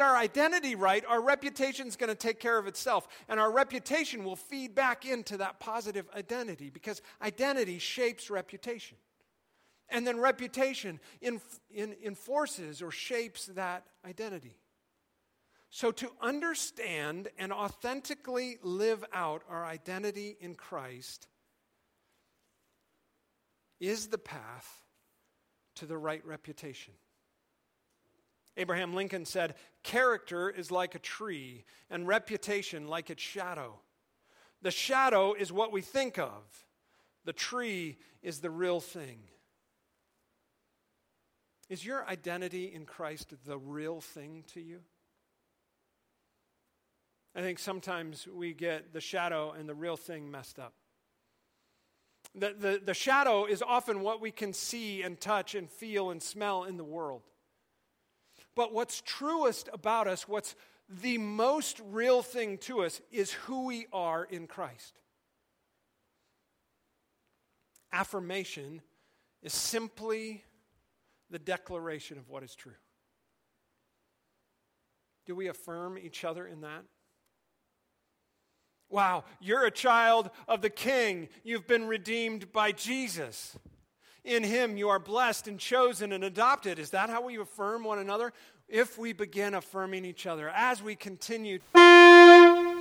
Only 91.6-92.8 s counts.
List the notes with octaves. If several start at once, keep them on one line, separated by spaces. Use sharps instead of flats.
F4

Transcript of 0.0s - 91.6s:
our identity right, our reputation is going to take care of itself. And our reputation will feed back into that positive identity because identity shapes reputation. And then reputation enforces or shapes that identity. So, to understand and authentically live out our identity in Christ is the path to the right reputation. Abraham Lincoln said, Character is like a tree, and reputation like its shadow. The shadow is what we think of, the tree is the real thing. Is your identity in Christ the real thing to you? I think sometimes we get the shadow and the real thing messed up. The, the, the shadow is often what we can see and touch and feel and smell in the world. But what's truest about us, what's the most real thing to us, is who we are in Christ. Affirmation is simply the declaration of what is true. Do we affirm each other in that? Wow, you're a child of the King. You've been redeemed by Jesus. In Him, you are blessed and chosen and adopted. Is that how we affirm one another? If we begin affirming each other, as we continue